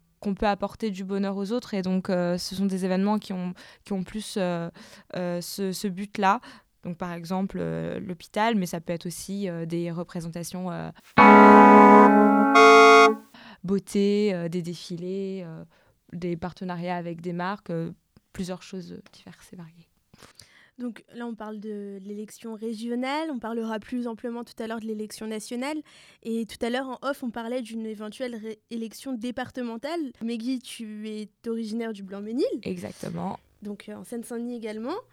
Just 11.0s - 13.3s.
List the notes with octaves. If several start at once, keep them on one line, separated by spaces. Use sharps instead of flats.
G#3 A3 B3 C#4
A4 F5 C#6 D#6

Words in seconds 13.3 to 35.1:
beauté, des défilés, des partenariats avec des marques, plusieurs choses diverses et variées. Donc là, on parle de l'élection régionale, on parlera plus amplement tout à l'heure de l'élection nationale. Et tout à l'heure, en off, on parlait d'une éventuelle élection départementale. Meggy, tu es originaire du Blanc-Ménil. Exactement. Donc euh, en Seine-Saint-Denis également.